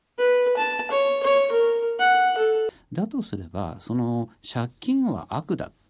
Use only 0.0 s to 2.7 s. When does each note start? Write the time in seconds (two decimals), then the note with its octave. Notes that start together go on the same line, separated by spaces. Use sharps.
0.18 B4
0.57 A5
0.91 C#5
1.23 C#5
1.52 A#4
1.99 F#5
2.38 A4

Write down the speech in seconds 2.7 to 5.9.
だとすれば、その借金は悪だ。